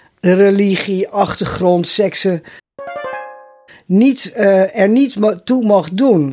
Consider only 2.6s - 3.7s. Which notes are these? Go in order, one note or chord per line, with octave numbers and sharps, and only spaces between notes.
C#5
F5
D5
C5
G#5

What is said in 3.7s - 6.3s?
niet, eh, er niet toe mag doen.